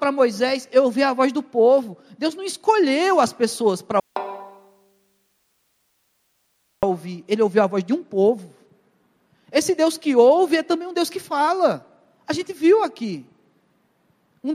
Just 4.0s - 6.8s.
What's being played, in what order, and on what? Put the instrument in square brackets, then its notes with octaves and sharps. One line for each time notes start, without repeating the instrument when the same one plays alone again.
[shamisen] G3